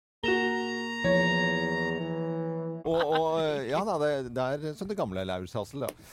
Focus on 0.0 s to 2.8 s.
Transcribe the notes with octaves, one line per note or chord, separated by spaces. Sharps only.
A#3 F#4 G#4 A#4 A#5 E7 G7
E2 F3 E4 C#5
E3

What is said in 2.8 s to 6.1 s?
Og, og ja da, det, det er sånn det gamle Lauritz Hassel, da.